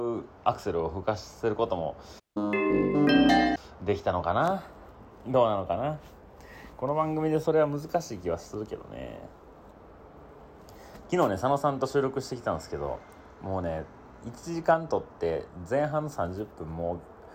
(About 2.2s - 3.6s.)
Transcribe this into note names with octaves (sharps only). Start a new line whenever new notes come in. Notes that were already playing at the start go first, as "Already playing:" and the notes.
G#2
G4
G1
D3
B1 C#4 D5
F5 G5 A6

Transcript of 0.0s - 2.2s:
うアクセルを吹かせることも